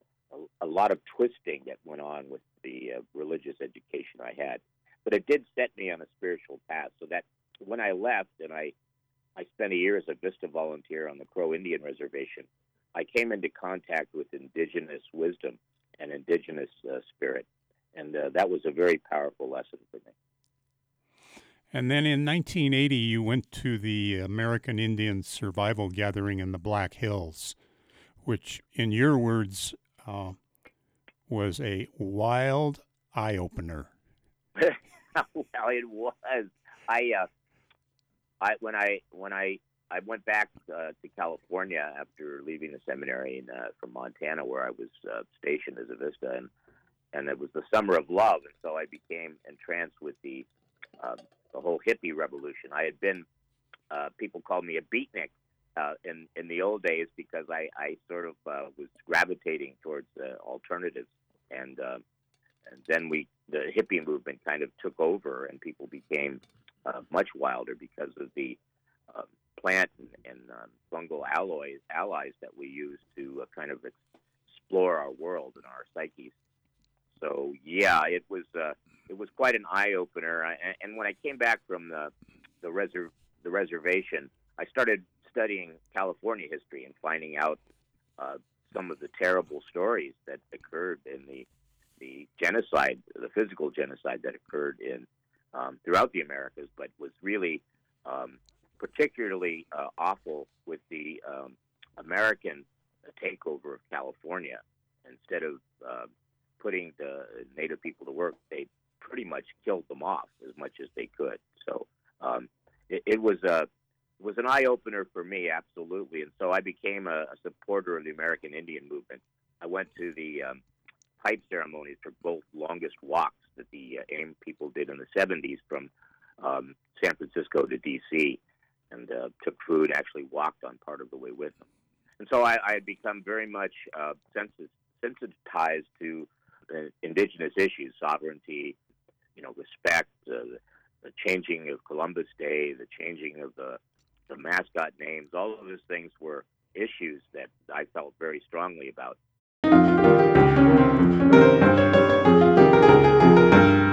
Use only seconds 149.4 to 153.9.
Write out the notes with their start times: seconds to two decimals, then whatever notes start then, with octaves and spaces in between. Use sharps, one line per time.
149.64 D#4
149.72 F2 F4
149.88 F4
149.98 G4
150.04 D#3 G3 F4
150.19 G4
150.35 C#2 G4
150.56 C#4
150.67 C3 D#3
150.78 C4
150.99 F2
151.20 C#4
151.30 C3 D#3 G3 A#4
151.41 C5
151.62 G2 C5
151.78 C#5
151.93 G3 C#5
152.10 C#5
152.25 F2 G#4
152.41 F4
152.57 C3 D#3 G3 G4
152.73 A#4
152.82 G#4
152.88 C#2 A#4
153.04 G#4
153.20 C3 F3 G#4
153.37 A#4
153.52 G2 A#4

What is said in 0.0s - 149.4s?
a, a, lot of twisting that went on with the uh, religious education I had, but it did set me on a spiritual path. So that when I left and I I spent a year as a Vista volunteer on the Crow Indian Reservation, I came into contact with indigenous wisdom and indigenous uh, spirit. And uh, that was a very powerful lesson for me. And then in 1980, you went to the American Indian Survival Gathering in the Black Hills, which, in your words, uh, was a wild eye opener. well, it was. I, uh, I when I when I I went back uh, to California after leaving the seminary in, uh, from Montana, where I was uh, stationed as a Vista, and and it was the summer of love, and so I became entranced with the uh, the whole hippie revolution. I had been uh, people called me a beatnik uh, in in the old days because I I sort of uh, was gravitating towards uh, alternatives, and uh, and then we the hippie movement kind of took over, and people became uh, much wilder because of the uh, plant and, and um, fungal alloys, allies that we use to uh, kind of explore our world and our psyches. So yeah, it was uh, it was quite an eye opener. And, and when I came back from the the, reserv- the reservation, I started studying California history and finding out uh, some of the terrible stories that occurred in the the genocide, the physical genocide that occurred in um, throughout the Americas, but was really um, particularly uh, awful with the um, American takeover of California. Instead of uh, putting the native people to work, they pretty much killed them off as much as they could. So um, it, it was a was an eye opener for me, absolutely. And so I became a, a supporter of the American Indian movement. I went to the um, pipe ceremonies for both longest walks that the uh, AIM people did in the 70s from um, San Francisco to D.C. and uh, took food, actually walked on part of the way with them. And so I, had become very much uh, sensitized to indigenous issues, sovereignty, you know, respect, uh, the changing of Columbus Day, the changing of the the mascot names, all of those things were issues that I felt very strongly about.